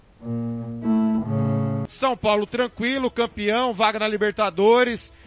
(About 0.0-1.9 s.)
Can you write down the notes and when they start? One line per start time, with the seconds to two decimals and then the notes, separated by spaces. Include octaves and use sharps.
0.22 A#2
0.84 A3 E4
1.22 A2 C#3